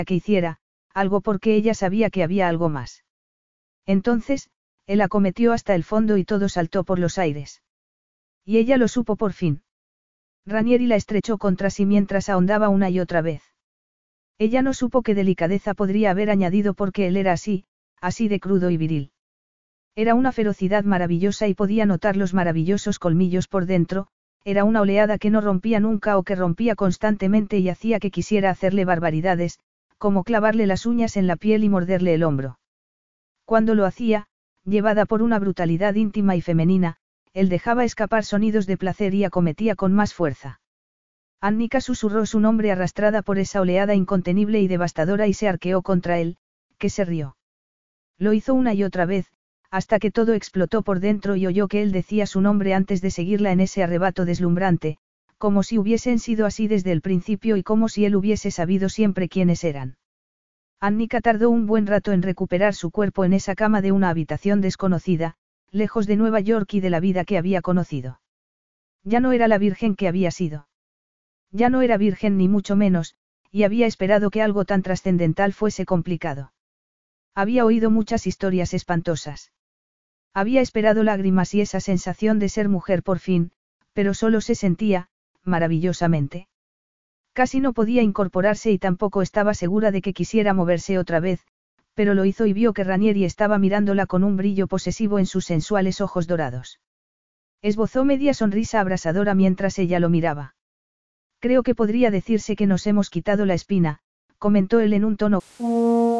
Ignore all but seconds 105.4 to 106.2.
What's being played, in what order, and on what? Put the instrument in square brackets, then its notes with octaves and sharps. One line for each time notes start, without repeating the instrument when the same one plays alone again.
[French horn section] A#3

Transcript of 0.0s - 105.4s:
a que hiciera, algo porque ella sabía que había algo más. Entonces, él acometió hasta el fondo y todo saltó por los aires. Y ella lo supo por fin. Ranieri la estrechó contra sí mientras ahondaba una y otra vez. Ella no supo qué delicadeza podría haber añadido porque él era así, así de crudo y viril. Era una ferocidad maravillosa y podía notar los maravillosos colmillos por dentro, era una oleada que no rompía nunca o que rompía constantemente y hacía que quisiera hacerle barbaridades, como clavarle las uñas en la piel y morderle el hombro. Cuando lo hacía, llevada por una brutalidad íntima y femenina, él dejaba escapar sonidos de placer y acometía con más fuerza. Annika susurró su nombre arrastrada por esa oleada incontenible y devastadora y se arqueó contra él, que se rió. Lo hizo una y otra vez, hasta que todo explotó por dentro y oyó que él decía su nombre antes de seguirla en ese arrebato deslumbrante, como si hubiesen sido así desde el principio y como si él hubiese sabido siempre quiénes eran. Annika tardó un buen rato en recuperar su cuerpo en esa cama de una habitación desconocida, lejos de Nueva York y de la vida que había conocido. Ya no era la virgen que había sido. Ya no era virgen ni mucho menos, y había esperado que algo tan trascendental fuese complicado. Había oído muchas historias espantosas. Había esperado lágrimas y esa sensación de ser mujer por fin, pero solo se sentía, maravillosamente. Casi no podía incorporarse y tampoco estaba segura de que quisiera moverse otra vez, Pero lo hizo y vio que Ranieri estaba mirándola con un brillo posesivo en sus sensuales ojos dorados. Esbozó media sonrisa abrasadora mientras ella lo miraba. Creo que podría decirse que nos hemos quitado la espina, comentó él en un tono